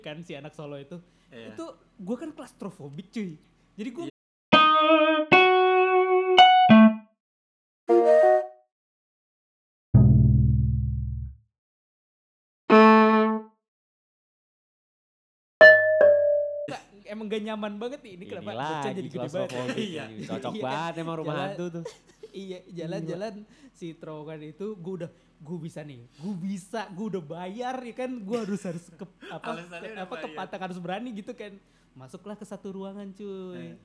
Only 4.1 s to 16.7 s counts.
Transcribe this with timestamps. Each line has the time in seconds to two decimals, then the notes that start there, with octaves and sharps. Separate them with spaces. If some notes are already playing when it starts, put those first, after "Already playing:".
4.53 D#4
5.33 F#4
6.38 F#5
6.70 A3
7.89 A#3 F4
8.04 D#5
8.23 F#4
9.94 C#2 A2 C3 G#3
12.70 A3
15.61 D#5
16.01 D5